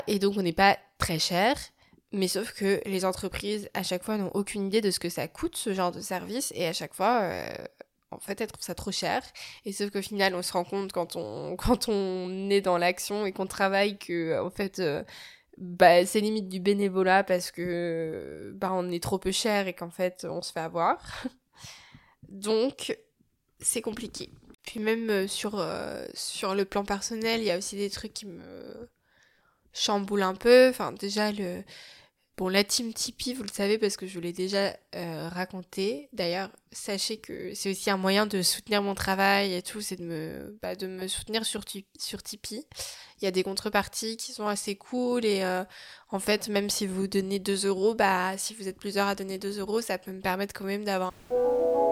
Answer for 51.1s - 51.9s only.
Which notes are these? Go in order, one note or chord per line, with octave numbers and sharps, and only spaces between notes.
B3 G4
C#4 D4
E4
C#4 G#4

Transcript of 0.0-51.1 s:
Et donc on n'est pas très cher. Mais sauf que les entreprises, à chaque fois, n'ont aucune idée de ce que ça coûte, ce genre de service, et à chaque fois, en fait, elle trouve ça trop cher. Et sauf qu'au final, on se rend compte quand on, quand on est dans l'action et qu'on travaille que, en fait, euh, bah, c'est limite du bénévolat parce que, bah, on est trop peu cher et qu'en fait, on se fait avoir. Donc, c'est compliqué. Puis même euh, sur, euh, sur le plan personnel, il y a aussi des trucs qui me chamboulent un peu. Enfin, déjà, le, Bon, la team Tipeee, vous le savez parce que je vous l'ai déjà euh, raconté. D'ailleurs, sachez que c'est aussi un moyen de soutenir mon travail et tout, c'est de me, bah, de me soutenir sur, sur Tipeee. Il y a des contreparties qui sont assez cool et euh, en fait, même si vous donnez 2 euros, bah, si vous êtes plusieurs à donner 2 euros, ça peut me permettre quand même d'avoir